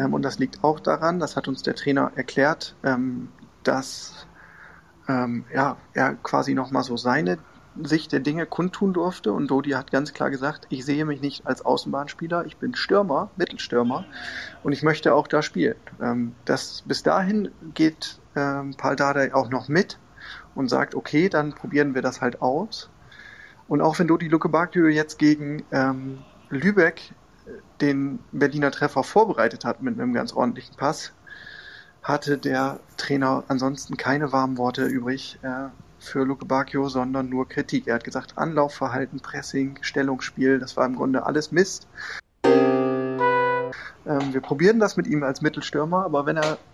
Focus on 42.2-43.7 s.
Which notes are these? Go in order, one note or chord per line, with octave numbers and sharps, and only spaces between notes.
C3 C#4 G4 G#4 A#4
B4